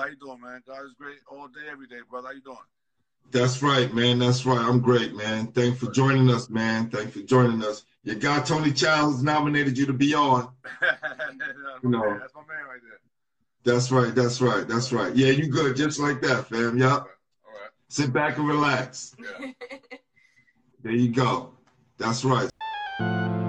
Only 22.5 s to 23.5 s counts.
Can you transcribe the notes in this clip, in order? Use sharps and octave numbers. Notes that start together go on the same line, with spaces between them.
A5
G#5
G5
A2 F3 F#5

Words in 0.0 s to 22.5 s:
How you doing, man? God is great all day, every day, brother. How you doing? That's right, man. That's right. I'm great, man. Thanks for joining us, man. Thanks for joining us. Your guy Tony Chiles nominated you to be on. that's, my No. man. that's my man right there. That's right. That's right. That's right. Yeah, you good, just like that, fam. Yep. All right. All right. Sit back and relax. Yeah. There you go. That's right.